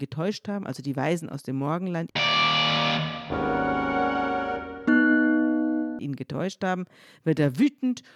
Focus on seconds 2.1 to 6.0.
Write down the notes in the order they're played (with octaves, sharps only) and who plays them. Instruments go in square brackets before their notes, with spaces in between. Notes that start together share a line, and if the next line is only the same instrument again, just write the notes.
[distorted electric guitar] D#2 D5
[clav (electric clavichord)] G#1 D#2 B3 [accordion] G3 A#4 [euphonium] C#4 [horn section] C#5 F#5
[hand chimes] B3 D#4 F#6